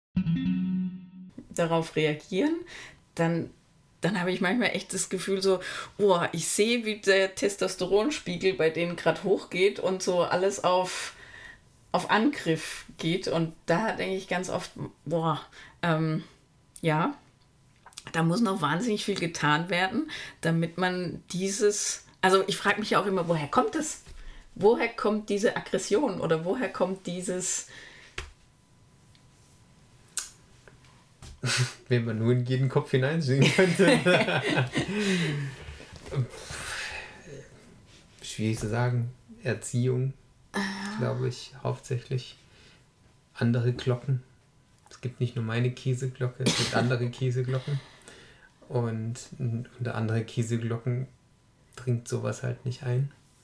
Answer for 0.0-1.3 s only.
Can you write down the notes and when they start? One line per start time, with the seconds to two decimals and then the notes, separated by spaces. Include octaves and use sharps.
0.17 F#3
0.26 E3
0.36 C4
0.45 F#3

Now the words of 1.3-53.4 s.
darauf reagieren, dann dann habe ich manchmal echt das Gefühl so, oh, ich sehe, wie der Testosteronspiegel bei denen gerade hochgeht und so alles auf, auf Angriff geht. Und da denke ich ganz oft, boah, ähm, ja, da muss noch wahnsinnig viel getan werden, damit man dieses, also ich frage mich ja auch immer, woher kommt das? Woher kommt diese Aggression oder woher kommt dieses, Wenn man nur in jeden Kopf hineinsehen könnte. Schwierig zu sagen. Erziehung, glaube ich, hauptsächlich. Andere Glocken. Es gibt nicht nur meine Käseglocke, es gibt andere Käseglocken. Und unter andere Käseglocken dringt sowas halt nicht ein.